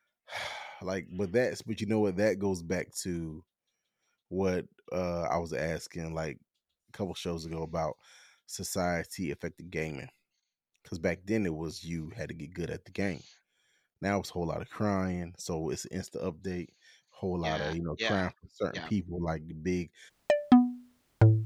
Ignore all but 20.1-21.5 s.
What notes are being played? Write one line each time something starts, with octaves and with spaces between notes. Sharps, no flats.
D5
B3
A2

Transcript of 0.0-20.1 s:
like, but that's, but you know what? That goes back to what uh I was asking like a couple shows ago about society affected gaming. Because back then it was you had to get good at the game. Now it's a whole lot of crying, so it's an insta update. Whole lot of you know yeah, crying for certain yeah. people like the big